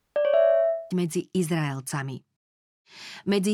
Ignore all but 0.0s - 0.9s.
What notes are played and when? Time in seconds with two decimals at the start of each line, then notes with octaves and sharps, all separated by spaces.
0.16 D5
0.25 C#5
0.34 E5